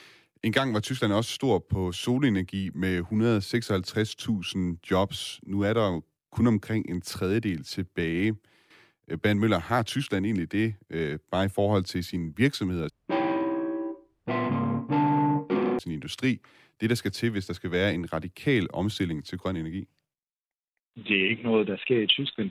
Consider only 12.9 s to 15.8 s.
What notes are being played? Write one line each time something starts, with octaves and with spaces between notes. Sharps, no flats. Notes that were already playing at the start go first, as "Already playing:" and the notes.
D#4 E4 G4 C#5 G5 B5
A#2 B3 F4 E5 F#5 C6
G#2 C#3 A#3 C6
C2 D3 D4 A#4 A5
G#3 B3 C#4 F4 F#4 A#4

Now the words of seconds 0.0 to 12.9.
En gang var Tyskland også stor på solenergi med 156.000 jobs. Nu er der kun omkring en tredjedel tilbage. Øh, Ban Møller, har Tyskland egentlig det, øh, bare i forhold til sin virksomhed og